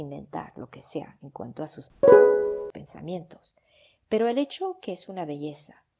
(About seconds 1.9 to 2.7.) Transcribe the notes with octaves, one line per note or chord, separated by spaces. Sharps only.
G#4 B4 C#5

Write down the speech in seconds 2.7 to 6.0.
pensamientos, pero el hecho que es una belleza